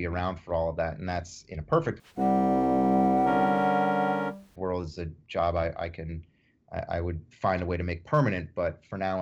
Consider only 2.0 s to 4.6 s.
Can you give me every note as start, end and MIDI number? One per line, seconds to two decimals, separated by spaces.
2.18 3.67 36
2.18 4.44 55
2.18 4.18 78
3.25 4.28 50
3.25 4.28 61
3.25 4.28 70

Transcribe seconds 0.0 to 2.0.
be around for all of that. And that's in a perfect